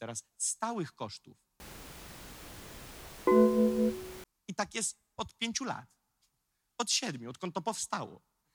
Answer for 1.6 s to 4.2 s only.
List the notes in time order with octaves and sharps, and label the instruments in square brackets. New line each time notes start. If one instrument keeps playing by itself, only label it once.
[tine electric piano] A3 B4 [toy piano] F#4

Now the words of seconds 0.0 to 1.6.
teraz stałych kosztów.